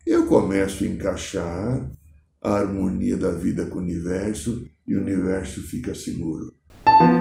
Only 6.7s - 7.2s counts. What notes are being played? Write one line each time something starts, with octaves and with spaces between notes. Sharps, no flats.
A5
F3 B3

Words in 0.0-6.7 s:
Começo a encaixar a harmonia da vida com o universo e o universo fica seguro.